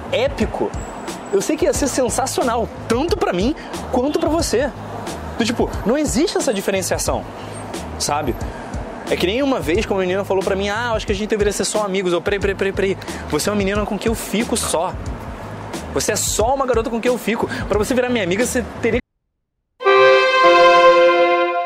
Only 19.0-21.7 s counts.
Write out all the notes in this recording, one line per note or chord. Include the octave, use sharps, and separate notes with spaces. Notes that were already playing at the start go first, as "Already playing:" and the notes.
G4 C5
F4